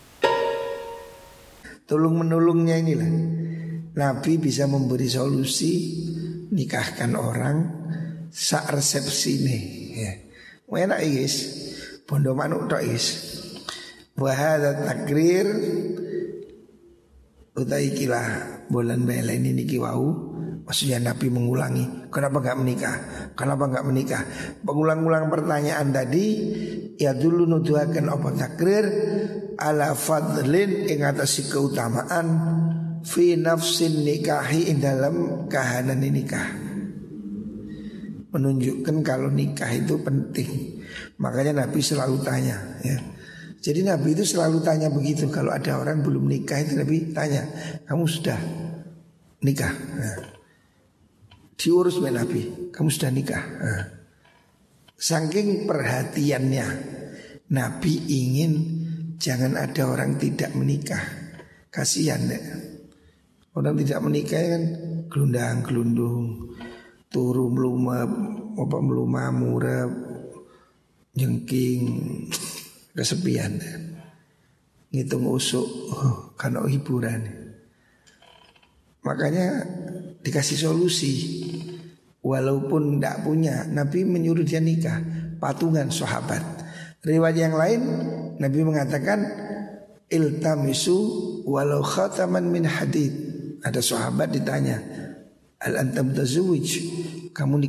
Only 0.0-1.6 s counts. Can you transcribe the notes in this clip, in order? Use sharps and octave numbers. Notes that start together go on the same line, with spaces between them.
A#4 C#5 D#5 A#5 B5